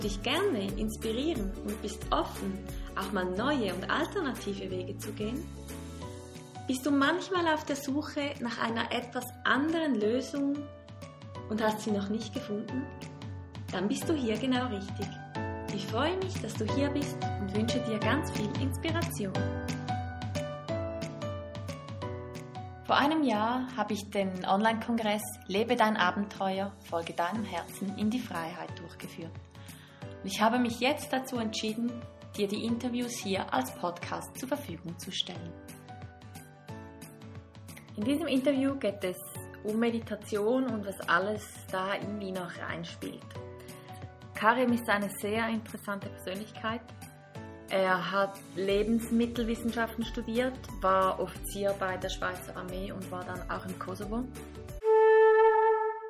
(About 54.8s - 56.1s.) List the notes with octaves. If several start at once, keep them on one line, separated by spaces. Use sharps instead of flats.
A4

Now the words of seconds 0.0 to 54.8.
dich gerne inspirieren und bist offen, auch mal neue und alternative Wege zu gehen? Bist du manchmal auf der Suche nach einer etwas anderen Lösung und hast sie noch nicht gefunden? Dann bist du hier genau richtig. Ich freue mich, dass du hier bist und wünsche dir ganz viel Inspiration. Vor einem Jahr habe ich den Online-Kongress Lebe dein Abenteuer, folge deinem Herzen in die Freiheit durchgeführt. Und ich habe mich jetzt dazu entschieden, dir die Interviews hier als Podcast zur Verfügung zu stellen. In diesem Interview geht es um Meditation und was alles da irgendwie noch reinspielt. Karim ist eine sehr interessante Persönlichkeit. Er hat Lebensmittelwissenschaften studiert, war Offizier bei der Schweizer Armee und war dann auch im Kosovo.